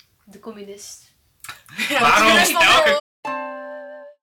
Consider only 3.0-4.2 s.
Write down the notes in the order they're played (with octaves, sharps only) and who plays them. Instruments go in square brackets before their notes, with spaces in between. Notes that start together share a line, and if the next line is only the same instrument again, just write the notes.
[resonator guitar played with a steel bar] C4 A5 [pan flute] D5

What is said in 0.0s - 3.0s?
De communist. Waarom elke